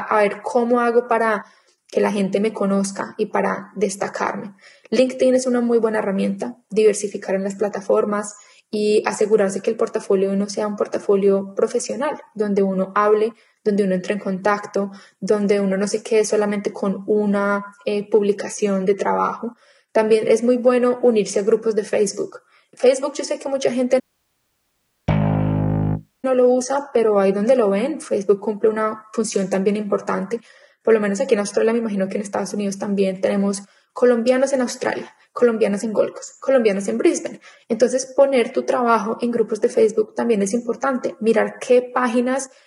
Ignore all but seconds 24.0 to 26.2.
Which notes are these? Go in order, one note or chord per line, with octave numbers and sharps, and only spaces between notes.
G#1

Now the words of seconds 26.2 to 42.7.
no lo usa, pero ahí donde lo ven, Facebook cumple una función también importante. Por lo menos aquí en Australia, me imagino que en Estados Unidos también tenemos colombianos en Australia colombianos en Gold Coast, colombianos en Brisbane. Entonces, poner tu trabajo en grupos de Facebook también es importante. Mirar qué páginas